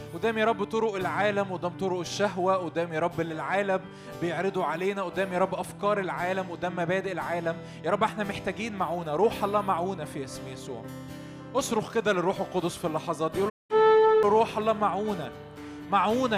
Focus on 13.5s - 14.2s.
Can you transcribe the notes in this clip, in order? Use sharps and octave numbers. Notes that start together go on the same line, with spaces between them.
A4